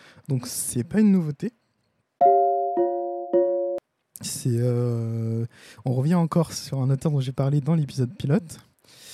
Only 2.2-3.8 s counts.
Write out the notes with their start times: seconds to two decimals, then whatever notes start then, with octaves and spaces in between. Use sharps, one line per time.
2.21 G4 C#5 F5
2.77 F4 C#5
3.33 F4 C#5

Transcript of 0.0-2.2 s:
donc c'est pas une nouveauté